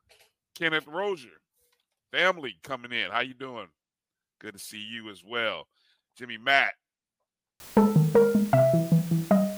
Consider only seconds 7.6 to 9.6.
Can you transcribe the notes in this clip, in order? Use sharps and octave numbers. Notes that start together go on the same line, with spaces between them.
G#3 A4
D#3
G#3 A#4
G#3
C3 E5
E3
E3
E3
G3 D#5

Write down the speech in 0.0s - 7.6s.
Kenneth Rozier, family coming in. How you doing? Good to see you as well. Jimmy Matt,